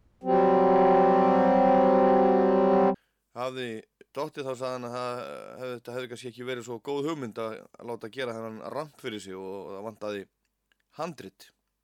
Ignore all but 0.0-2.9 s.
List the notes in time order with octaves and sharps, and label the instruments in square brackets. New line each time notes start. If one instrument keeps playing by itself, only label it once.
[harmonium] F#3 G3 C4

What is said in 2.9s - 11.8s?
hafði dóttið þá sagði hann að þetta hefði kannski ekki verið svo góð hugmynd að að láta gera hennan ramp fyrir sig og það vantaði handrit.